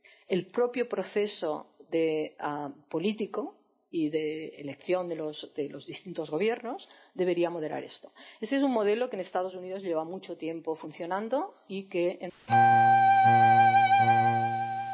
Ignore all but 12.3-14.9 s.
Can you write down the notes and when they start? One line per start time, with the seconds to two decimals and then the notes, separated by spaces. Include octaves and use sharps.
12.49 A#2 G5
13.24 A#2
13.99 A#2